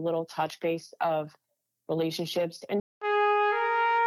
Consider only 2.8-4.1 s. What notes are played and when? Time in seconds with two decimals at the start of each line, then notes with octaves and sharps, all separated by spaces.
3.03 G#4
3.53 A#4